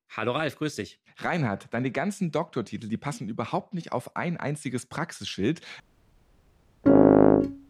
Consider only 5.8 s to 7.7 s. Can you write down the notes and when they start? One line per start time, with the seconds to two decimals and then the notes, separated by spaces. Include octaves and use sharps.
6.86 G#1 C#4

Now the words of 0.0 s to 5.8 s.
Hallo Ralf, grüß dich. Reinhard, deine ganzen Doktortitel, die passen überhaupt nicht auf ein einziges Praxisschild.